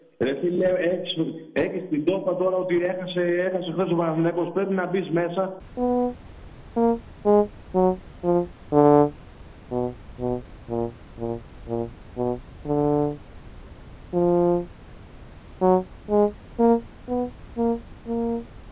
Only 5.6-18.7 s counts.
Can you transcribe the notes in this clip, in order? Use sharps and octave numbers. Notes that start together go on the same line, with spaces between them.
B3
A#3
G#3
F#3
F3
D3
B2
B2
A#2
A#2
A#2
B2
D3
F3
F#3
G#3
A#3
B3
A#3
A#3